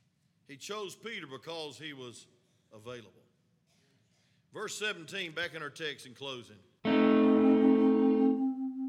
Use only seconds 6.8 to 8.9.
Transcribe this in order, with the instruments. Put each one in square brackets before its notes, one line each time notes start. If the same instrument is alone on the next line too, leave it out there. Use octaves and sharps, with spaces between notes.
[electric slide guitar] A3 D#4 [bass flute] C4